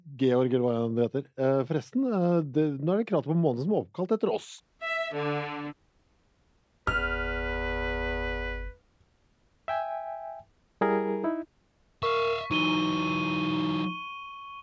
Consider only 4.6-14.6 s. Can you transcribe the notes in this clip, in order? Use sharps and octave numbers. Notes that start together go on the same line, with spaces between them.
E5
D3
G1 E2 B4 F6
E5 G5 G#5
G3 E4 G#4 A#4
D#4 E4
A#4 E5 F5 C#6
E3 F#3 D#4 C#6 D#7 G7